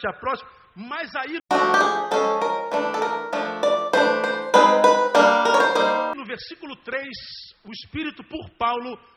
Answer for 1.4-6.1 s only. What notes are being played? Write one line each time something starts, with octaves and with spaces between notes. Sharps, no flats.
F3 A3 D4 F#4
G4
G#4
F3 G#3 C#4 A4
A#4
E3 A3 D4
A4
A#4
F3 A3 D4
D5
E3 A3 D4 C5
C5
G#3 C4 D#4 B4
B4
G3 A#3 D4 A#4
A#4
C#5
C5
G3 A#3 D#4 C5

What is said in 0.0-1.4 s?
já próximo. Mas aí